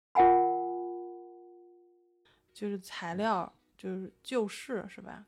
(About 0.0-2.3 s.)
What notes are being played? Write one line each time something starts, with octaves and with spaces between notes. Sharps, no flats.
F4 A#4 F#5 G#5 B5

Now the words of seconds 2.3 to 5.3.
就是材料，就是旧式是吧？